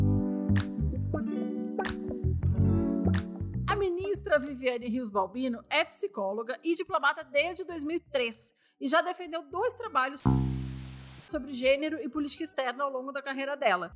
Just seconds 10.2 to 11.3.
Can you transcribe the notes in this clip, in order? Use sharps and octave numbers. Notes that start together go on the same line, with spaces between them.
C2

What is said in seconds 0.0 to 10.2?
Ministra Viviane Rios Balbino é psicóloga e diplomata desde 2003 e já defendeu dois trabalhos